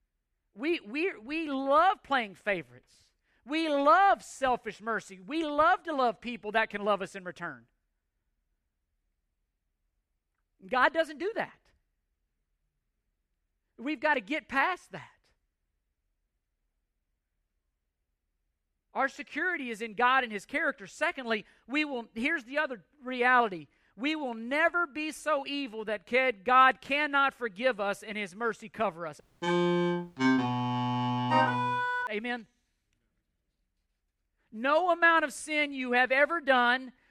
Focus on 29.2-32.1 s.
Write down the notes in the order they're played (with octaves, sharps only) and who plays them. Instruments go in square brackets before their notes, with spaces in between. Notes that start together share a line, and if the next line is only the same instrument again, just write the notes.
[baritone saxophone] F3
C3
B2
[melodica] C4 D#4 A#5
B4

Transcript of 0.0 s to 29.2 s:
We, we, we love playing favorites. We love selfish mercy. We love to love people that can love us in return. God doesn't do that. We've got to get past that. Our security is in God and His character. Secondly, we will, here's the other reality we will never be so evil that God cannot forgive us and His mercy cover us.